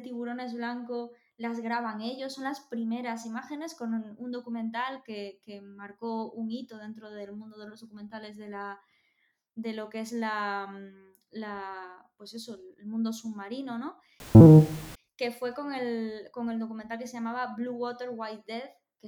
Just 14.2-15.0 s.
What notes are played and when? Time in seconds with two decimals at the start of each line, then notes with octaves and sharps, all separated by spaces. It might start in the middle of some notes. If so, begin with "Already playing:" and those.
14.35 A2
14.41 E3
14.46 D#3